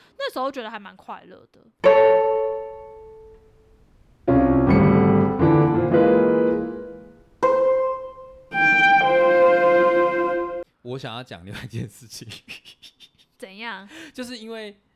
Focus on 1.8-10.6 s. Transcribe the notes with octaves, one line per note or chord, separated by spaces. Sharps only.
A4 C#5
C2 C#4 F4
G#1 D3 G3 A3 C#7
A#2 D3 E3 D4
A#2 C5
E3 G#3 A#3 F4 B4
C5
G5
F4 C5